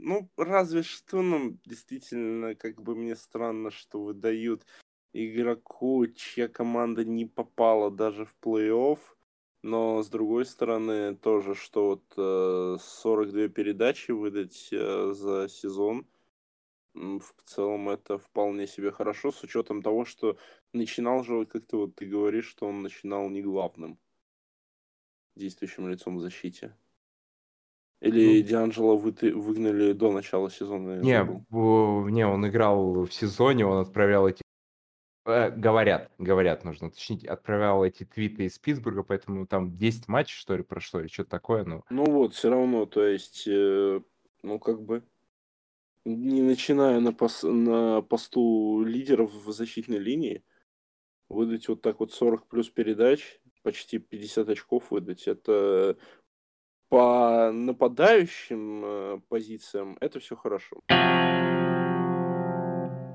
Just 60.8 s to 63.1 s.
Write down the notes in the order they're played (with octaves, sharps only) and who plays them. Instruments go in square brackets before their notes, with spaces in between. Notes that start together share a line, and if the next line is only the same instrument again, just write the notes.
[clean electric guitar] C3 F3 F#3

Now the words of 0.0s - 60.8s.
Ну, разве что, ну, действительно, как бы мне странно, что выдают игроку, чья команда не попала даже в плей-офф. Но, с другой стороны, тоже, что вот э, 42 передачи выдать э, за сезон, в целом это вполне себе хорошо, с учетом того, что начинал же, вот как ты вот ты говоришь, что он начинал не главным действующим лицом в защите. Или Ну. Дианджело вы- выгнали до начала сезона, Не, не, он играл в сезоне, он отправлял эти... э, говорят, говорят, нужно уточнить, отправлял эти твиты из Питтсбурга, поэтому там 10 матчей, что ли, прошло, или что-то такое, ну... Ну вот, все равно, то есть, э, ну как бы, не начиная на, пос- на посту лидеров в защитной линии, выдать вот так вот 40 плюс передач, почти 50 очков выдать, это по нападающим э, позициям это все хорошо.